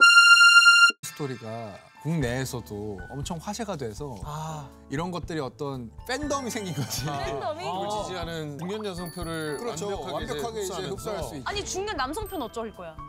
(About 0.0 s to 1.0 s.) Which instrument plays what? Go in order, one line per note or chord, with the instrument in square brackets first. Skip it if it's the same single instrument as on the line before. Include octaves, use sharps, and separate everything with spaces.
[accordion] F6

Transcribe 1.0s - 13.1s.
스토리가 국내에서도 엄청 화제가 돼서 아 이런 것들이 어떤 팬덤이 생긴 거지. 팬덤이? 그걸 지지하는 중년 여성표를 그렇죠. 완벽하게, 완벽하게 이제 흡수하면서 흡수할 수 있. 아니 중년 남성편 어쩔 거야?